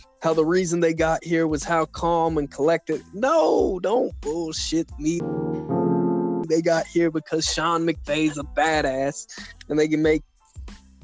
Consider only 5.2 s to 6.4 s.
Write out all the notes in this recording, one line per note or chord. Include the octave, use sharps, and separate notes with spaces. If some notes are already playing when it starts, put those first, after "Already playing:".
Already playing: D#2 C#3 F3 A#3
C#3 F3 A3 C4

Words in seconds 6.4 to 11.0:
They got here because Sean McVay's a badass, and they can make